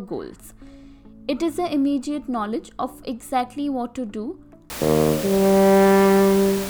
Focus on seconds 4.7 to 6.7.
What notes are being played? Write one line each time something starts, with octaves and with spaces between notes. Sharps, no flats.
D#2
G3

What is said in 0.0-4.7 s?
goals. It is the immediate knowledge of exactly what to do